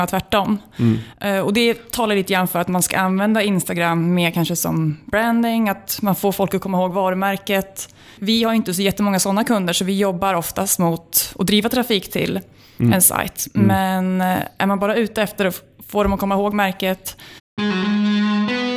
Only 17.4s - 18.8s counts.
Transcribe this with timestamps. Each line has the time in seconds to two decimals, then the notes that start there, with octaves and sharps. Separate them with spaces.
17.58 G#3
17.70 F#3
17.83 G#3
18.48 B3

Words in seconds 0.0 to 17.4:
vara tvärtom. Eh, och det talar lite grann för att man ska använda Instagram mer kanske som branding, att man får folk att komma ihåg varumärket. Vi har inte så jättemånga sådana kunder, så vi jobbar oftast mot att driva trafik till en sajt. Men eh, är man bara ute efter att få dem att komma ihåg märket,